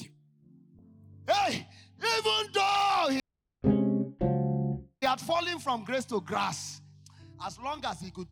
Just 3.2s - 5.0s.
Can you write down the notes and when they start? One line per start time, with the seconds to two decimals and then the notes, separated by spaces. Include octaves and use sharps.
3.64 C3 G#3 A3 C#4
4.21 C#2 F3 F#3